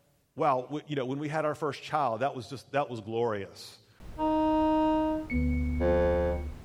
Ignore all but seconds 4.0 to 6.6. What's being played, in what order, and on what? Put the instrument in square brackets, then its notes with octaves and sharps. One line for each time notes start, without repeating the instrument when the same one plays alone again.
[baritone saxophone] D#4
[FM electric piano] D2 B3 C#7
[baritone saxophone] F2